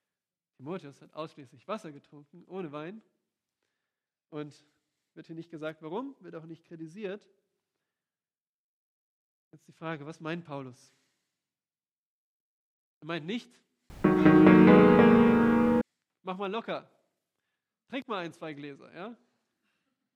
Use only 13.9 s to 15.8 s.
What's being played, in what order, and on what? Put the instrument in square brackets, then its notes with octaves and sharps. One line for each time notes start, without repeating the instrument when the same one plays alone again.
[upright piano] D#3 F#3
D#3 F#3
F#3 A#3
G#3 B3
A#3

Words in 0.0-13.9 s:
Timotheus hat ausschließlich Wasser getrunken, ohne Wein. Und wird hier nicht gesagt, warum, wird auch nicht kritisiert. Jetzt die Frage, was meint Paulus? Er meint nicht,